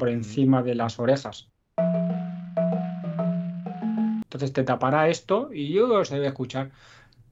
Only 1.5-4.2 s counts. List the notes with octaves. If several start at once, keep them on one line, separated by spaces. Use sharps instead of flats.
F3
F3
G3
F3
G3
E3
F3
G3
A3
A3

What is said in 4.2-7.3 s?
Entonces te tapará esto y yo se debe escuchar.